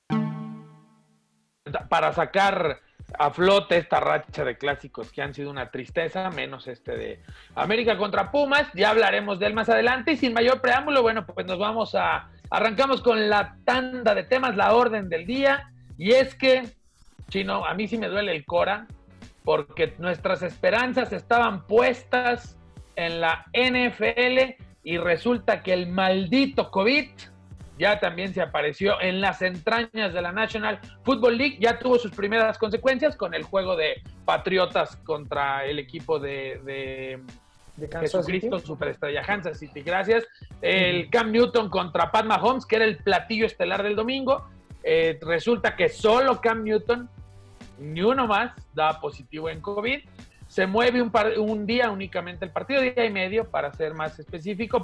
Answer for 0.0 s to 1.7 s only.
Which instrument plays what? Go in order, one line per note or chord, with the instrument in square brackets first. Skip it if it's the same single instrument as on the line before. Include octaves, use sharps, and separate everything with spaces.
[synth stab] D#3 A3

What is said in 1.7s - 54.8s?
para sacar a flote esta racha de clásicos que han sido una tristeza, menos este de América contra Pumas, ya hablaremos de él más adelante y sin mayor preámbulo, bueno, pues nos vamos a, arrancamos con la tanda de temas, la orden del día, y es que, chino, a mí sí me duele el cora, porque nuestras esperanzas estaban puestas en la NFL y resulta que el maldito COVID ya también se apareció en las entrañas de la National Football League, ya tuvo sus primeras consecuencias con el juego de Patriotas contra el equipo de, de, de Jesucristo Superestrella Kansas City, gracias. El Cam Newton contra Pat Mahomes, que era el platillo estelar del domingo. Eh, resulta que solo Cam Newton, ni uno más, da positivo en COVID. Se mueve un, un día únicamente el partido, día y medio para ser más específico,